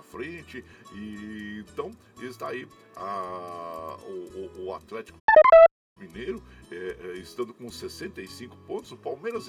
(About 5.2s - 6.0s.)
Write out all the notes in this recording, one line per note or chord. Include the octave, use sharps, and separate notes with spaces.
A5
D#5
C6
E5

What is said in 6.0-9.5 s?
Mineiro é, é, estando com 65 pontos, o Palmeiras